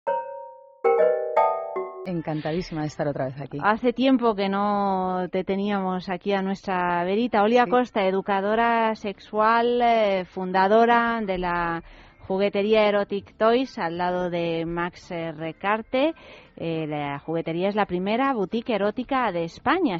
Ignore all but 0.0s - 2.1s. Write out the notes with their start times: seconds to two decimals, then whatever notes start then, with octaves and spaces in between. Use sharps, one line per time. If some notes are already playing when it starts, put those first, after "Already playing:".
0.07 C5 C#5 A#5
0.84 G4 A#4 C5 G5
0.98 B4 C5 D5 D#5 G#5
1.36 D5 E5 F#5 G5 A5 D#6
1.76 F#4